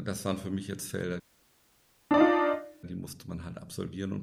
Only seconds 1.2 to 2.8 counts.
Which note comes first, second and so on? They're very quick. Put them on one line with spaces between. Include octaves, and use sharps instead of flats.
D4 D5 D#4 F4